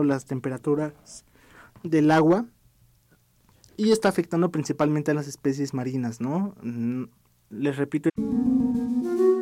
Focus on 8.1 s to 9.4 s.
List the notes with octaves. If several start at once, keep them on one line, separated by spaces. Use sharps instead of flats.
A3 C#4
A#3 B3
A#3 C4
A#3 B3
A#3 B3
B3
F4
F#4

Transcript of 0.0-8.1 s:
las temperaturas del agua y está afectando principalmente a las especies marinas, ¿no? Les repito,